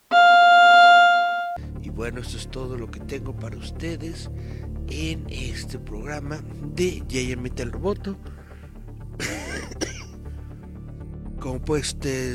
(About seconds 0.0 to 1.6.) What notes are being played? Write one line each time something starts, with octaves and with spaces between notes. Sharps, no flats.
F5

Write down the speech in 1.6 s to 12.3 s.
Y bueno, esto es todo lo que tengo para ustedes en este programa de Giant Metal Roboto. Como pues